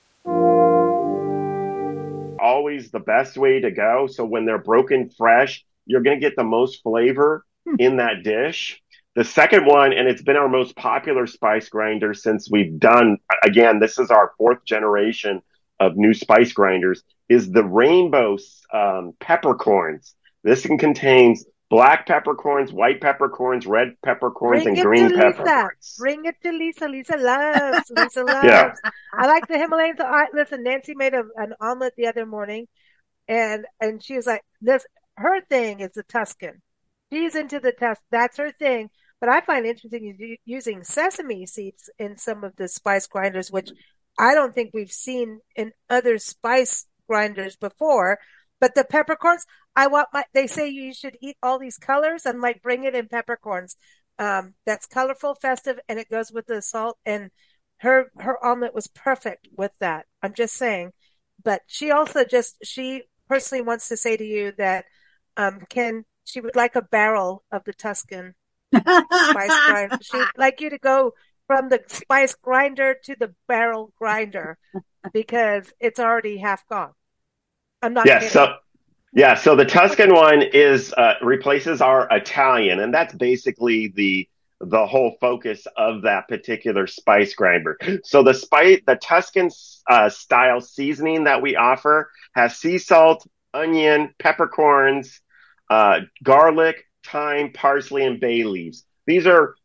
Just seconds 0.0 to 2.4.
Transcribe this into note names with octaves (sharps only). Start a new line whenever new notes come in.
G2 F3 A#3 F4
G2 D3 G3 G4
G2 D3 A#3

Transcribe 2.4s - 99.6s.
always the best way to go. So when they're broken fresh, you're going to get the most flavor hmm. in that dish. The second one, and it's been our most popular spice grinder since we've done, again, this is our fourth generation of new spice grinders, is the rainbow um, peppercorns. This contains black peppercorns, white peppercorns, red peppercorns, Bring and green peppercorns. Bring it to Lisa. Lisa loves. Lisa loves. yeah. I like the Himalayan. So I, listen, Nancy made a, an omelet the other morning, and and she was like, "This her thing is the Tuscan. She's into the Tuscan. That's her thing." But I find interesting using sesame seeds in some of the spice grinders, which I don't think we've seen in other spice grinders before. But the peppercorns, I want my, they say you should eat all these colors and like bring it in peppercorns. Um, that's colorful, festive, and it goes with the salt. And her, her omelet was perfect with that. I'm just saying. But she also just, she personally wants to say to you that, um, can, she would like a barrel of the Tuscan spice grinder. She'd like you to go from the spice grinder to the barrel grinder because it's already half gone. I'm not. Yes. Yeah, so Yeah, so the Tuscan one is uh, replaces our Italian, and that's basically the the whole focus of that particular spice grinder. So the spice, the Tuscan uh, style seasoning that we offer has sea salt, onion, peppercorns, uh, garlic, thyme, parsley, and bay leaves. These are